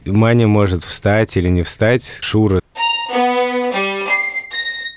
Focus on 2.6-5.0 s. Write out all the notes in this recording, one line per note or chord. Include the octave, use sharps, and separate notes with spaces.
A#5
B3
G3
C7
A#6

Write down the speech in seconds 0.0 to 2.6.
Маня может встать или не встать. Шура